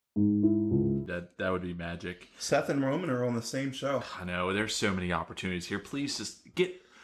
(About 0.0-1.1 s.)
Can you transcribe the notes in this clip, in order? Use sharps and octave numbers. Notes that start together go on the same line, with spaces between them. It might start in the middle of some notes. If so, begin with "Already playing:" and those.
G#2
E4
C#2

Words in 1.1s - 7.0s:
That that would be magic. Seth and Roman are on the same show. I know there's so many opportunities here. Please just get